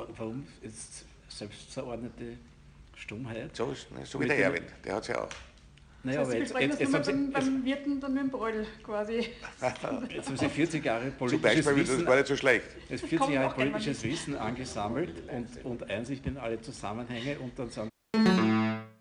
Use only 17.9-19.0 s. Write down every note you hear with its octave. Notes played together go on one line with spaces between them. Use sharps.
A3
F#3
A2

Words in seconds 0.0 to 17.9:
warum ist selbstverordnete Stummheit? So, ist, ne, so wie der Erwin, der hat es ja auch. Naja, das heißt, aber jetzt, jetzt, jetzt beim, beim Wirten dann mit dem Bräudel quasi. Jetzt haben Sie 40 Jahre politisches Zum Beispiel, Wissen, das war nicht so schlecht. Jetzt 40 Jahre politisches Wissen angesammelt und, und Einsicht in alle Zusammenhänge und dann sagen